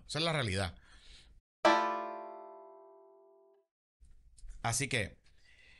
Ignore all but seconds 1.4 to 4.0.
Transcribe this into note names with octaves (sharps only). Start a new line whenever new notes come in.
A3 E4 F4 G4 D5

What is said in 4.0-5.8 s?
Así que,